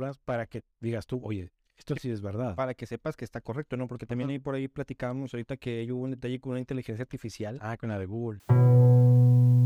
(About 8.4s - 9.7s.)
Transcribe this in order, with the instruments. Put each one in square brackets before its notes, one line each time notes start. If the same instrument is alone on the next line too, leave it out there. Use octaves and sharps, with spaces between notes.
[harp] B2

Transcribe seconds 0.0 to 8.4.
lo demás, para que digas tú, oye, esto sí es verdad. Para que sepas que está correcto, ¿no? Porque también ahí por ahí platicábamos ahorita que hubo un detalle con una inteligencia artificial Ah, con la de Google.